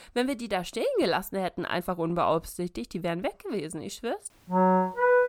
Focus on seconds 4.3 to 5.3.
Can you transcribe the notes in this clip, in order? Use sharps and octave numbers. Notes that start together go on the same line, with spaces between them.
F#3
B4